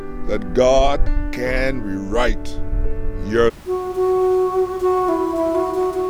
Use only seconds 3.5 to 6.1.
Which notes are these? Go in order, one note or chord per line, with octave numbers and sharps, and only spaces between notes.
F#4
F#4
F#4
E4
E4
F#4
F#4
F#4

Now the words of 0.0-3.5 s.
that God can rewrite your